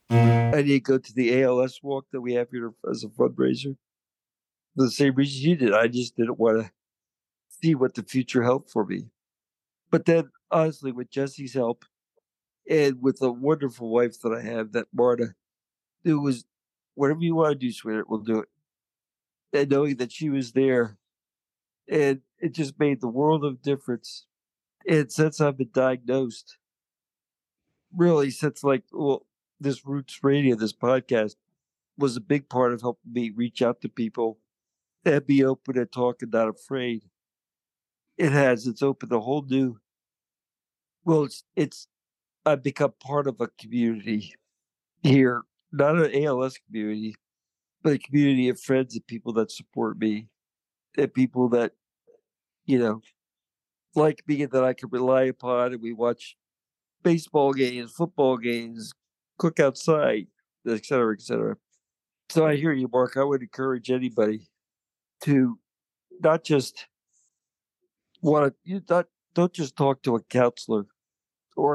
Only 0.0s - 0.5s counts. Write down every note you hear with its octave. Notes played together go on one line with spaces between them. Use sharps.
A#2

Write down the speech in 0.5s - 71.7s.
I didn't go to the ALS walk that we have here as a fundraiser for the same reason you did. I just didn't want to see what the future held for me. But then, honestly, with Jesse's help and with a wonderful wife that I have, that Marta, it was whatever you want to do, sweetheart, we'll do it. And knowing that she was there, and it just made the world of difference. And since I've been diagnosed, really since like well this roots radio this podcast was a big part of helping me reach out to people and be open and talk and not afraid it has it's opened a whole new well it's it's i've become part of a community here not an als community but a community of friends and people that support me and people that you know like me and that i can rely upon and we watch baseball games, football games, cook outside, et cetera, et cetera. So I hear you, Mark. I would encourage anybody to not just want to, you not, don't just talk to a counselor or